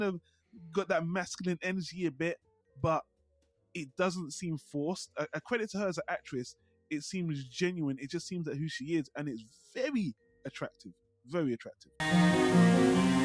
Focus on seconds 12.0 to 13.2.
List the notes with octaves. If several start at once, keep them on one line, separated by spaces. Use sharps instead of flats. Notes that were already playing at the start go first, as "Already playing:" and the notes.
Already playing: D#3 D#4
F3
C4 F#4
A#2 F3 A#3
C4 F#4
F#2 C3 C4